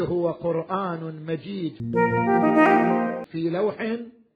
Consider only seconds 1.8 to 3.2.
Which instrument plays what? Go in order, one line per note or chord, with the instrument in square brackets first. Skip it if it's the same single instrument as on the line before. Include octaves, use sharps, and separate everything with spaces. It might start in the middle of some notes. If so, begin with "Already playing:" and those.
Already playing: [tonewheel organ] A#2
[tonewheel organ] F3 [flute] A#4
[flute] A#4
[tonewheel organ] A#3
[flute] G4
[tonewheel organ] F3 [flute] D#4
[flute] D#4
[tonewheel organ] A#3 [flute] G4
[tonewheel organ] C5